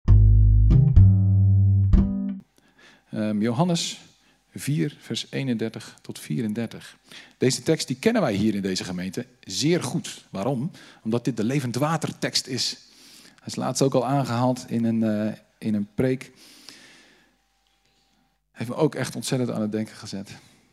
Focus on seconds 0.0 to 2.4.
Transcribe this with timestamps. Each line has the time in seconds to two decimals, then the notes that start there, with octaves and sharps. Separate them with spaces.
0.08 G#1
0.71 C3 D#3
0.96 G2 F#3
1.93 G3 B3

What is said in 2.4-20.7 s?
Um, Johannes 4, vers 31 tot 34. Deze tekst die kennen wij hier in deze gemeente zeer goed. Waarom? Omdat dit de levend water tekst is. Hij is laatst ook al aangehaald in een, uh, in een preek. Heeft me ook echt ontzettend aan het denken gezet.